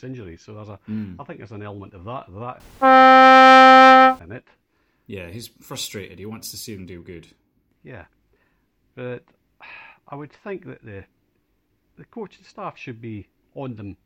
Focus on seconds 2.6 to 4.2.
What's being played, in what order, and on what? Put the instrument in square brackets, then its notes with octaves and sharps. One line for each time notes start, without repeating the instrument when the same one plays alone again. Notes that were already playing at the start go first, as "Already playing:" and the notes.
[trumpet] C4